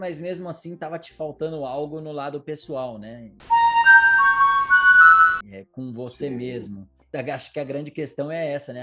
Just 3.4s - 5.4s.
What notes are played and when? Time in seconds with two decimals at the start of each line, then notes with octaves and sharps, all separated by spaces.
3.50 A#5
3.85 G6
4.19 C#6
4.39 C#6
4.71 F#6
5.00 E6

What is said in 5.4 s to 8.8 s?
É, com você Sim. mesmo. Acho que a grande questão é essa, né?